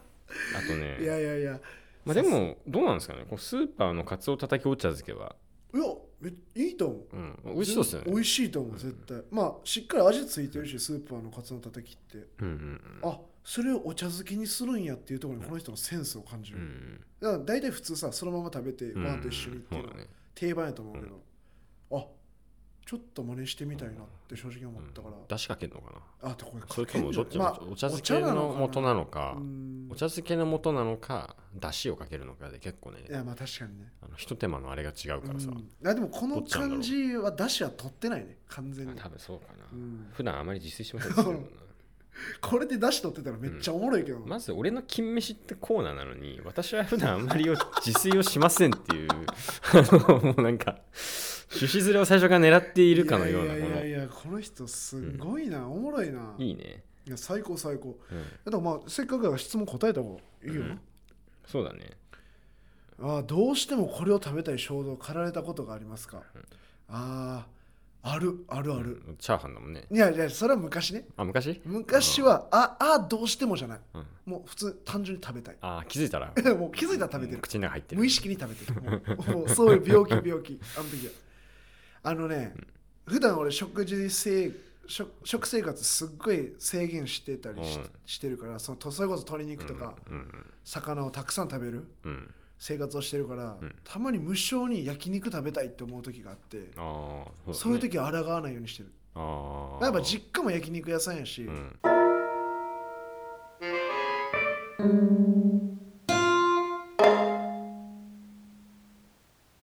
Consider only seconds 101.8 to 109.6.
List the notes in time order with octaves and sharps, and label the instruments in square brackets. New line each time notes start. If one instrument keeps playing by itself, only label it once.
[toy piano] F4 D#5 [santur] A#4 E5
[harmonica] F3
C5 D5
G#4 C#5 B5
[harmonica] A3 [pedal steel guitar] D5
[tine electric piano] G3 G#3
[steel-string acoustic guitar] F4
[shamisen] G#3 F5